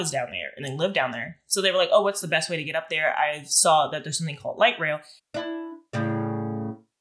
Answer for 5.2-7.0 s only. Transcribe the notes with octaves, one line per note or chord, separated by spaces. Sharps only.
D4 E4
A2 C#3 G3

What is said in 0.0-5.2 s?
is down there and they live down there. So they were like, oh, what's the best way to get up there? I saw that there's something called light rail.